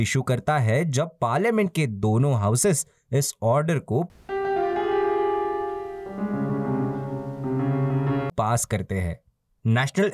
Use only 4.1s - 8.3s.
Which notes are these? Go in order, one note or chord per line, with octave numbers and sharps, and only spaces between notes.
G4
G4
F4
G4
G4
G#4
G4
G3
G#3
C#3
C#3
C3
C#3
C3
C#3
C#3
C#3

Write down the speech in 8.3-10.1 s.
पास करते हैं। नेशनल